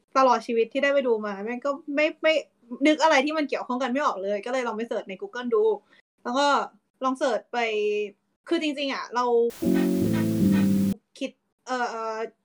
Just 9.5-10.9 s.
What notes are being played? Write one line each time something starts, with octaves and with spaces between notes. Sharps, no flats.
F#3 A#3 C#4 E4
A2 E3 A3 C4
G2 D#3 G3 C4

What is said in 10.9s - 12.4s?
คิดเอ่อเอ่อ